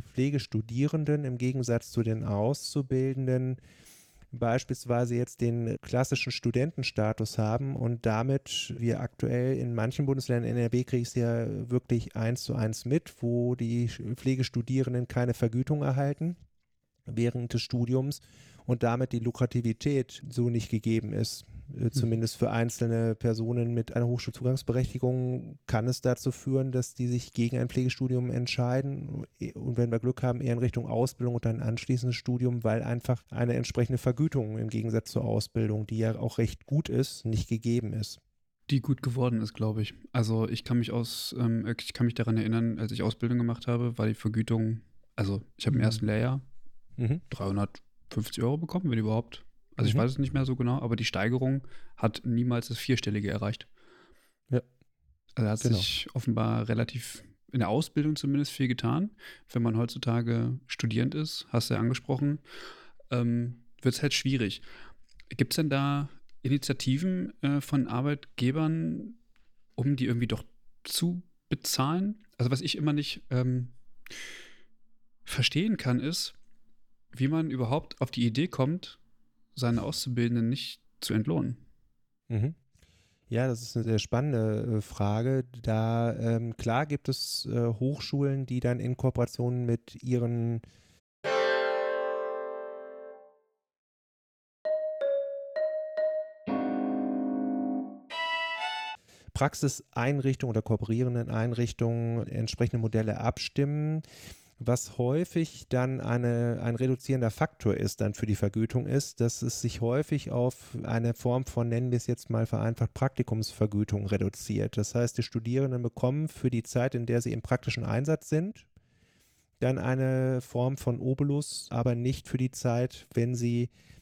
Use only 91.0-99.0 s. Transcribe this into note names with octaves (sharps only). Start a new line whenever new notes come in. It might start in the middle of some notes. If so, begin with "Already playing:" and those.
G3 A3 C4
D#5
C#5
D#5
D#5
G#3 C4 D4 D#4 F4 F#4
E5 B5
F#5 A5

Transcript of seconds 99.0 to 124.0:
Praxiseinrichtungen oder kooperierenden Einrichtungen entsprechende Modelle abstimmen was häufig dann eine, ein reduzierender Faktor ist dann für die Vergütung ist, dass es sich häufig auf eine Form von, nennen wir es jetzt mal vereinfacht, Praktikumsvergütung reduziert. Das heißt, die Studierenden bekommen für die Zeit, in der sie im praktischen Einsatz sind, dann eine Form von Obolus, aber nicht für die Zeit, wenn sie